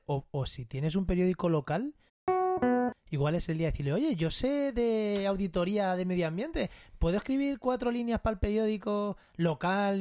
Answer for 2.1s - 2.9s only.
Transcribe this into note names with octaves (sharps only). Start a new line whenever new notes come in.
F#4
B3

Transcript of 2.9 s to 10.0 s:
igual es el día de decirle, oye, yo sé de auditoría de medio ambiente, ¿puedo escribir cuatro líneas para el periódico local?